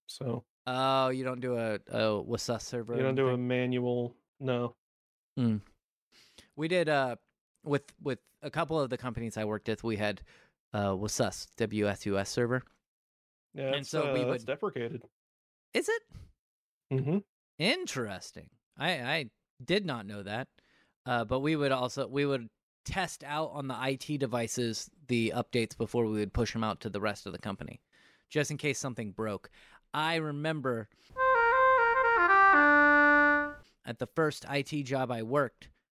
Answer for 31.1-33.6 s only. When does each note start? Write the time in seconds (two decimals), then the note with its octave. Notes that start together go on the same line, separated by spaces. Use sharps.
31.18 C5
31.35 A#4
31.52 C5
31.78 A#4
31.95 C5
32.04 A#4
32.18 F4
32.28 G4
32.54 D4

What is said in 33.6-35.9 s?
at the first IT job I worked.